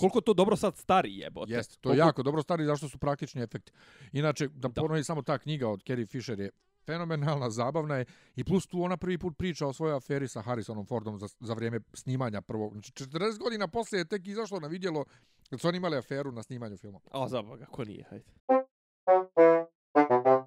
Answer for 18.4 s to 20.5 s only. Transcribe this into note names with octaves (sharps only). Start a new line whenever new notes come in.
C4
F#3
E3
D3
B2
C3